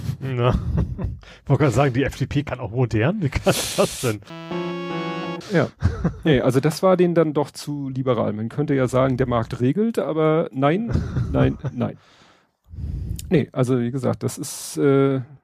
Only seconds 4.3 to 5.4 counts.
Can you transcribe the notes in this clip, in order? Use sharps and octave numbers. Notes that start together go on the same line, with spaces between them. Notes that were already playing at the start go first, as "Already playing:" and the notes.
Already playing: E3
F3 C#4
E3 F#3
F3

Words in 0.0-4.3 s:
Ich wollte gerade sagen, die FDP kann auch modern. Wie kann das denn?